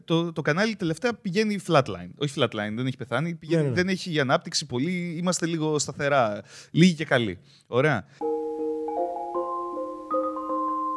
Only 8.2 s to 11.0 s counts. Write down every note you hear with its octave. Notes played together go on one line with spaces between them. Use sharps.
D#4 A#4 G#5
D#4 A#4
G#5
F4 C5 F5
G#5
F4 C5 C6
D#4 C5
D#4 C5 D#6
D#6
C6
D#4 C5 C6
C6